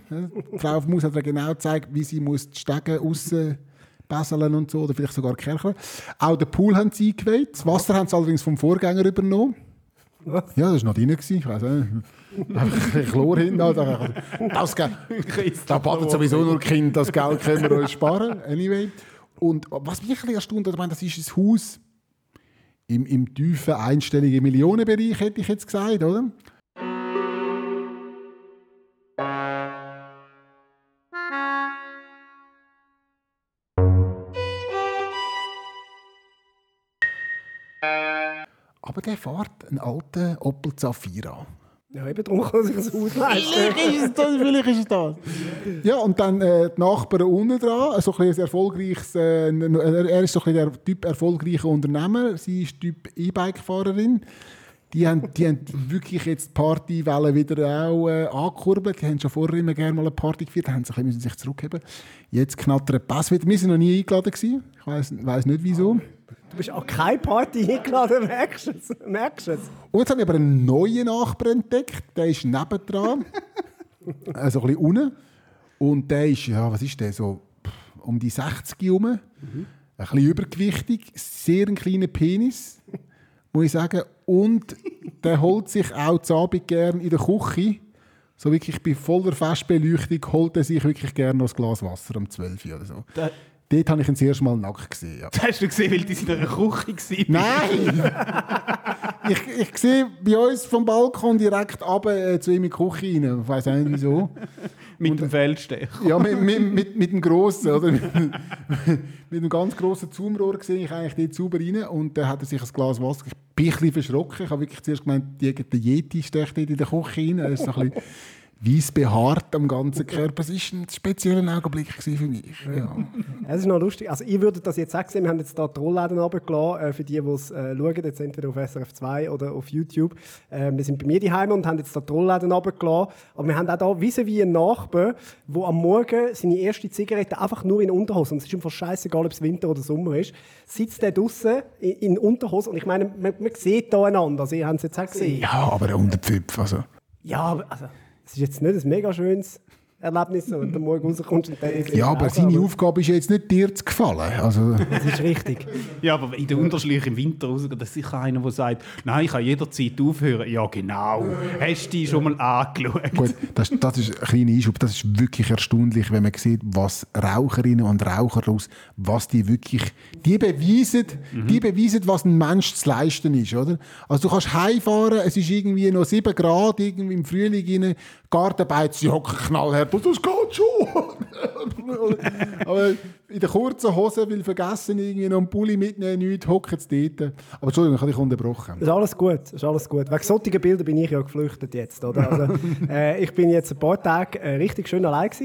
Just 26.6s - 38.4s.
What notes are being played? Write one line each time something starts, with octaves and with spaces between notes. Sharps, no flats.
F#3 B3
G4
C#3 C#5
F4
C#4
F#2
B4
G4
B5
A#6
D#3